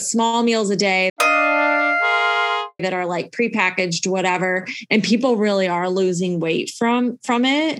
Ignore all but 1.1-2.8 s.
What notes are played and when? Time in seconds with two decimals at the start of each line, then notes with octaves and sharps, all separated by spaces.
1.20 D4 D#5 F5
2.02 G#4 A#4 C6